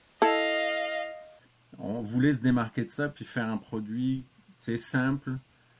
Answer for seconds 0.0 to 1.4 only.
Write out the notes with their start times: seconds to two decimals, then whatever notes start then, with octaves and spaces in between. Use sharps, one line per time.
0.22 E4 A4 D#5 F5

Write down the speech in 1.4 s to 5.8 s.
on voulait se démarquer de ça puis faire un produit, simple,